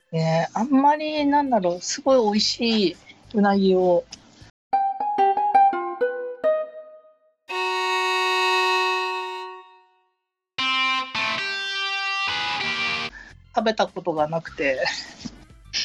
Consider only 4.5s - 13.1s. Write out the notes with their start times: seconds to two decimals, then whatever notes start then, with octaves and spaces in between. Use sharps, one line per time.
4.73 G5
5.00 G#5
5.18 G4
5.37 G#5
5.54 G5
5.73 F4
6.01 B4
6.44 D#5
7.50 F#4 A#5
10.59 C4
11.15 A3 C4
11.39 G4
12.29 G#4 B4
12.61 A#3 G4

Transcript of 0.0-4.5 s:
ねあんまり、なんだろう、すごい美味しいうなぎを